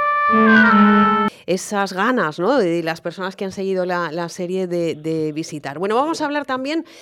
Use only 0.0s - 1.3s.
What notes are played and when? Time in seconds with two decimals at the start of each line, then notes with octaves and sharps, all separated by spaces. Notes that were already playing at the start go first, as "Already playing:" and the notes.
Already playing: D5
0.31 A3
0.47 C5
0.55 B4
0.63 A#4
0.70 G#3 A4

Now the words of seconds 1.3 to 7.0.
esas ganas, ¿no? De las personas que han seguido la, la serie de, de, visitar. Bueno, vamos a hablar también